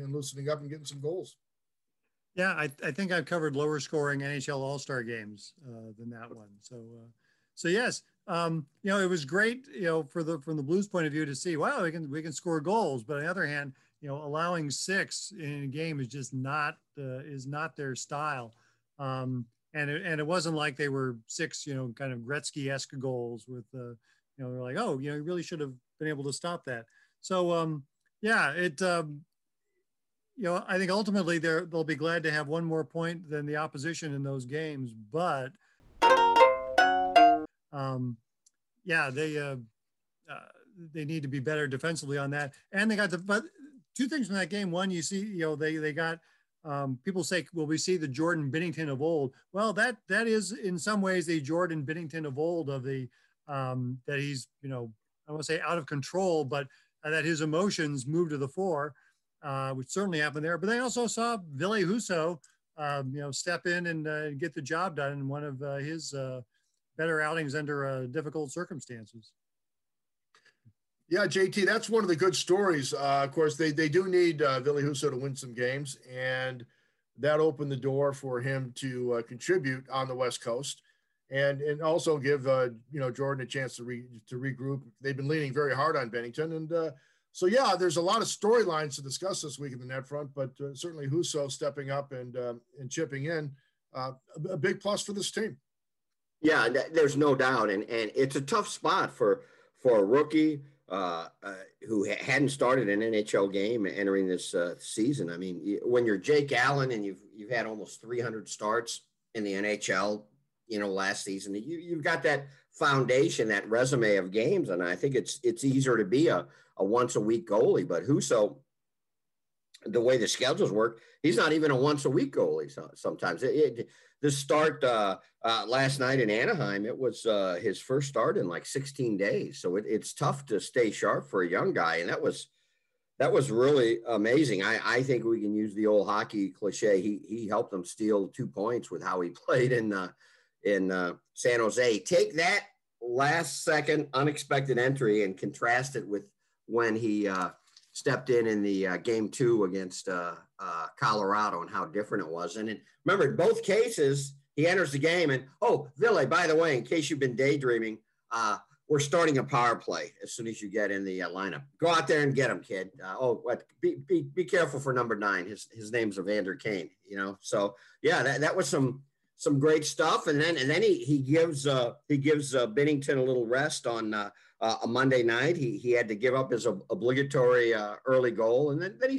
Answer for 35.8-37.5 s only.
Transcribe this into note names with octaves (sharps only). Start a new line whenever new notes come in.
F#3 C#4 A#4 C5
A#4
A#4
C3 C5
F#3 C#4 F#5
D#3 F5